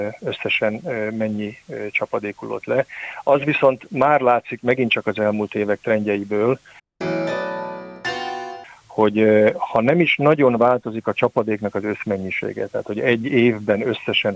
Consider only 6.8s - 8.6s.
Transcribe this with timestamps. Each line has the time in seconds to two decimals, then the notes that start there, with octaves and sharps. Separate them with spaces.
7.01 B1 A2 E3 F#3 D6
7.27 B4 D5 D#5 A5
8.05 B3 F4 F#4 F5 G5 A6 F7